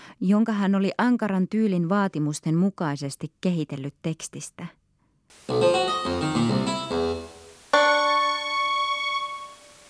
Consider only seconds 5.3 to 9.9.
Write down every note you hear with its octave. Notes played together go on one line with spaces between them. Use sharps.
B1
F3
F#4
D#5
F2
D#3
A#2
C2
E4
E2
D4 C#6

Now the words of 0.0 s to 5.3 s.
jonka hän oli ankaran tyylin vaatimusten mukaisesti kehitellyt tekstistä.